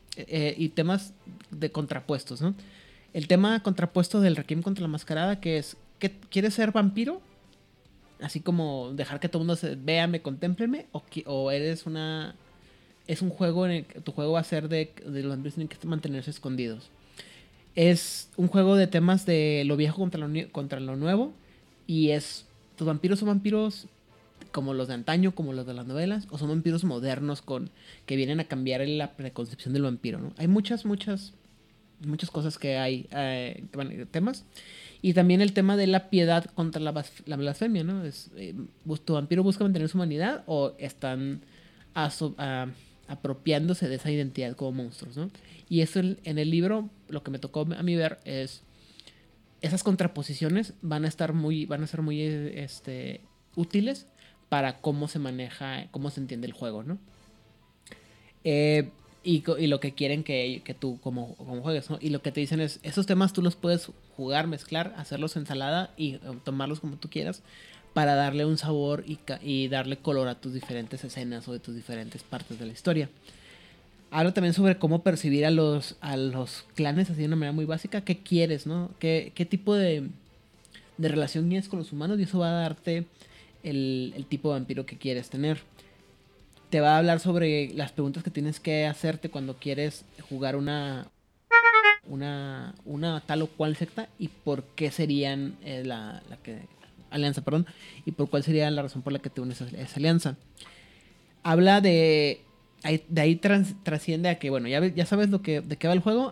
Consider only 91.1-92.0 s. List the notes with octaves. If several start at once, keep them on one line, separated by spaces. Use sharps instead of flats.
A#4
A#4
A4
G#4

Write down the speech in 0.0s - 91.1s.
eh, y temas de contrapuestos, ¿no? El tema contrapuesto del Requiem contra la Mascarada, que es, que ¿quieres ser vampiro? Así como dejar que todo el mundo se vea, me contémpleme, o, o eres una... Es un juego en el que tu juego va a ser de, de los vampiros tienen que mantenerse escondidos. Es un juego de temas de lo viejo contra lo, contra lo nuevo. Y es ¿Tus vampiros son vampiros como los de antaño, como los de las novelas? ¿O son vampiros modernos con que vienen a cambiar la preconcepción del vampiro? ¿no? Hay muchas, muchas, muchas cosas que hay, eh, temas. Y también el tema de la piedad contra la, blasfemia, ¿no? Es, eh, ¿Tu vampiro busca mantener su humanidad o están apropiándose de esa identidad como monstruos, ¿no? Y eso en el libro, lo que me tocó a mí ver es esas contraposiciones van a estar muy, van a ser muy este, útiles para cómo se maneja, cómo se entiende el juego, ¿no? Eh, y, lo que quieren que, tú como, como, juegues, ¿no? Y lo que te dicen es, esos temas tú los puedes jugar, mezclar, hacerlos ensalada y eh, tomarlos como tú quieras para darle un sabor y, y darle color a tus diferentes escenas o de tus diferentes partes de la historia. Habla también sobre cómo percibir a los, clanes así de una manera muy básica. ¿Qué quieres, no? ¿Qué, qué tipo de, de relación tienes con los humanos? Y eso va a darte el, el, tipo de vampiro que quieres tener. Te va a hablar sobre las preguntas que tienes que hacerte cuando quieres jugar una,